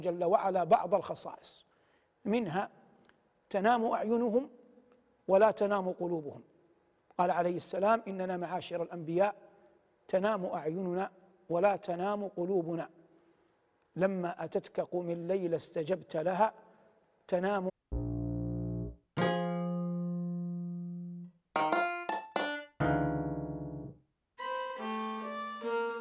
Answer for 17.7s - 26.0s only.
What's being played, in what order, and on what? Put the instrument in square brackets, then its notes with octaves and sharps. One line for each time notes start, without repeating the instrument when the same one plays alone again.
[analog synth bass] A#1
[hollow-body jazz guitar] F3 G#4
[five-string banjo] D#3
F4
A5
D4
[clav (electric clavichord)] C#2 D3 E3 D#4 F5 F#5
[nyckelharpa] C5 B5
A3 G4
D5
A#3 A#4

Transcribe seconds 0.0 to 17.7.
جل وعلا بعض الخصائص. منها تنام أعينهم ولا تنام قلوبهم. قال عليه السلام إننا معاشر الأنبياء تنام أعيننا ولا تنام قلوبنا. لما أتتك قم الليل استجبت لها تنام